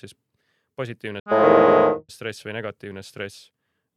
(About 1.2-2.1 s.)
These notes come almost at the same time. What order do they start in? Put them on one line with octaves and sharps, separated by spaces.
G#3 A2 F3 D#3 E2